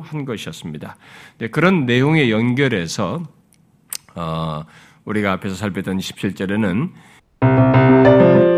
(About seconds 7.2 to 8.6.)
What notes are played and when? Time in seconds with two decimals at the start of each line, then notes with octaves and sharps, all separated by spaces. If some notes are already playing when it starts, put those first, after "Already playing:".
7.42 C2
7.57 C2
7.74 C2
7.89 C3
8.05 C2 D5
8.20 F3
8.35 F3